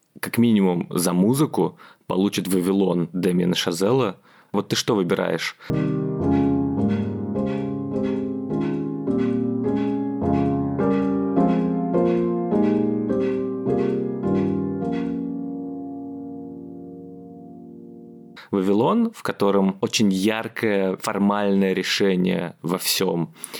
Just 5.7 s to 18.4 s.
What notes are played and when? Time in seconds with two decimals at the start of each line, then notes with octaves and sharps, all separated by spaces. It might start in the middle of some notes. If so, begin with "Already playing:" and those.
Already playing: C3 D#3 G3
6.20 F2 C#3 G#3 C#4
6.77 G#2 G3 A#3
7.35 C#3 G#3 C#4 G4 C5
7.91 G#3 C4 G4 C5
8.49 D#3 G#3 C#4 F4
9.07 A#2 G3 C4
9.64 G#3 C#4 G#4
10.21 F2 C#3 G#3
10.79 G3 C#4 G4 A#4
11.36 F3 G#3 C4 F4 C5
11.93 F3 A#3 F4 C5
12.51 A#2 G#3 D#4 G4
13.08 G3 C4 G4 C5
13.66 C3 G3 A#3 F4 G#4
14.23 G2 D#3 G3 C#4 F4
14.81 F3 A#3 C#4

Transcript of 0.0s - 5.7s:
как минимум за музыку получит «Вавилон» Дэмиана Шазела. Вот ты что выбираешь?